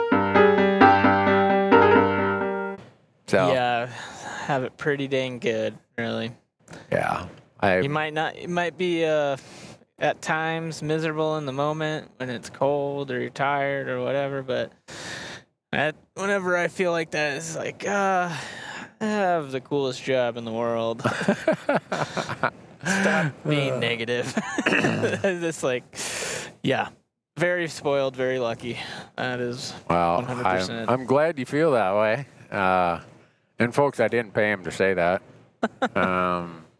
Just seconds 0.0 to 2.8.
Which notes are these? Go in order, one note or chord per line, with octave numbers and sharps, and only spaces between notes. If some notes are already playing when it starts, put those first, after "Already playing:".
Already playing: A#4
G2
G3 G#4
G3
G2 G4
G2
G3
G3
G2 A#4
G#4
G2 A#4
G3
G3